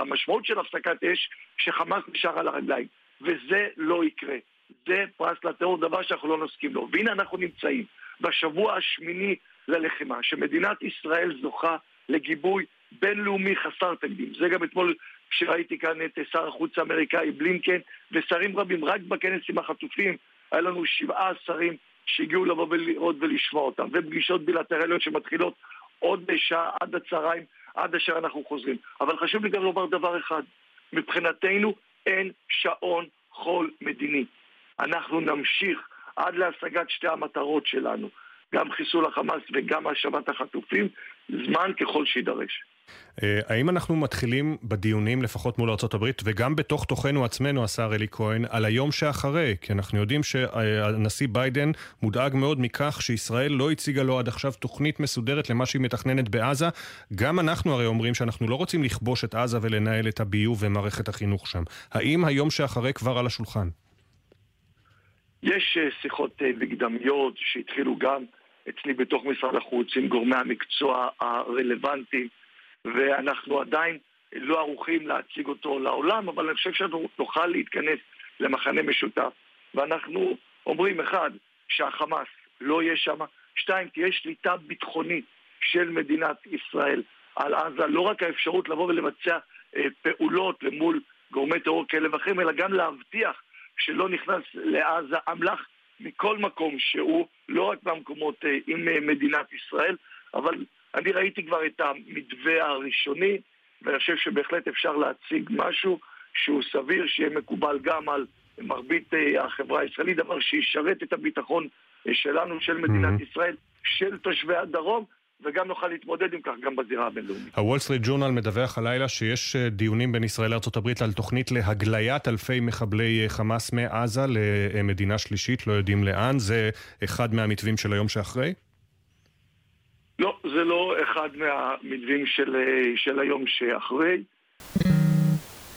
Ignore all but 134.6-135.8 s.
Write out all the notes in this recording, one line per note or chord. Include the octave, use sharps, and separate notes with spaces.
D#3 E3 F#3 G3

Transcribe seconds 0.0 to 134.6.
והמשמעות של הפסקת אש, שחמאס נשאר על הרגליים. וזה לא יקרה. זה פרס לטרור, דבר שאנחנו לא נסכים לו. והנה אנחנו נמצאים בשבוע השמיני ללחימה, שמדינת ישראל זוכה לגיבוי בינלאומי חסר תקדים. זה גם אתמול כשראיתי כאן את שר החוץ האמריקאי בלינקן ושרים רבים, רק בכנס עם החטופים היה לנו שבעה שרים שהגיעו לבוא ולראות ולשמוע אותם, ופגישות בילטרליות שמתחילות עוד בשעה עד הצהריים, עד אשר אנחנו חוזרים. אבל חשוב לי גם לומר דבר אחד, מבחינתנו אין שעון חול מדיני. אנחנו נמשיך עד להשגת שתי המטרות שלנו, גם חיסול החמאס וגם השבת החטופים, זמן ככל שיידרש. אה, האם אנחנו מתחילים בדיונים, לפחות מול ארה"ב, וגם בתוך תוכנו עצמנו, השר אלי כהן, על היום שאחרי? כי אנחנו יודעים שהנשיא ביידן מודאג מאוד מכך שישראל לא הציגה לו עד עכשיו תוכנית מסודרת למה שהיא מתכננת בעזה. גם אנחנו הרי אומרים שאנחנו לא רוצים לכבוש את עזה ולנהל את הביוב ומערכת החינוך שם. האם היום שאחרי כבר על השולחן? יש אה, שיחות אה, מקדמיות שהתחילו גם אצלי בתוך משרד החוץ עם גורמי המקצוע הרלוונטיים ואנחנו עדיין לא ערוכים להציג אותו לעולם, אבל אני חושב שאנחנו נוכל להתכנס למחנה משותף. ואנחנו אומרים, אחד, שהחמאס לא יהיה שם, שתיים, תהיה שליטה ביטחונית של מדינת ישראל על עזה, לא רק האפשרות לבוא ולבצע אה, פעולות למול גורמי טרור כאלה ואחרים, אלא גם להבטיח שלא נכנס לעזה אמל"ח מכל מקום שהוא, לא רק במקומות אה, עם אה, מדינת ישראל, אבל אני ראיתי כבר את המתווה הראשוני, ואני חושב שבהחלט אפשר להציג משהו שהוא סביר, שיהיה מקובל גם על מרבית אה, החברה הישראלית, דבר שישרת את הביטחון שלנו, של מדינת ישראל, של תושבי הדרום, וגם נוכל להתמודד עם כך גם בזירה הבינלאומית. הוול סטריט ג'ורנל מדווח הלילה שיש אה, דיונים בין ישראל לארה"ב על תוכנית להגליית אלפי מחבלי אה, חמאס מעזה למדינה שלישית, לא יודעים לאן. זה אחד מהמתווים של היום שאחרי? לא, זה לא אחד מהמתווים של, אה, של היום שאחרי.